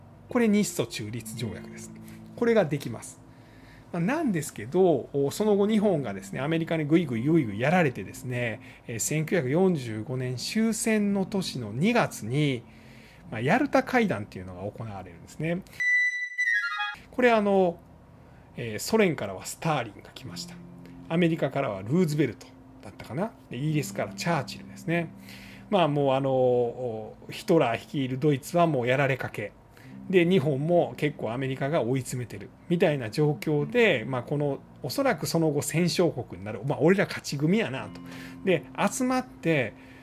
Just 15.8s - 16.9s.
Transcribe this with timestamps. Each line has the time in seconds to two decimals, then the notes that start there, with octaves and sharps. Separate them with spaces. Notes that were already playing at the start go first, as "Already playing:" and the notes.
Already playing: B6
16.38 B6
16.46 A#6
16.54 G#6
16.62 F6
16.70 D#6
16.78 G#5